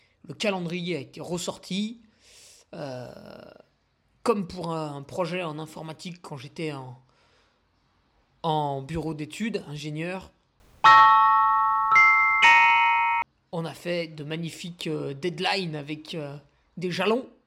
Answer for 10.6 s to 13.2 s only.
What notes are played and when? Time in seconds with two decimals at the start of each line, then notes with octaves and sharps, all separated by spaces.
10.84 A5 C#6 E6 A#6
11.92 E6 C7
12.42 A#5 A#6 C#7 D#7 F#7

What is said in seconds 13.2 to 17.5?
on a fait de magnifiques euh, deadlines avec euh, des jalons,